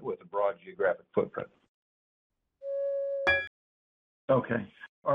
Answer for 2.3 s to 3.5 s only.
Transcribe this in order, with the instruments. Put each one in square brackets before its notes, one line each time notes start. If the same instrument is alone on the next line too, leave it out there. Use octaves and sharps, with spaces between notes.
[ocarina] C#5
[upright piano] G#6 D7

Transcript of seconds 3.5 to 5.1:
Okay. All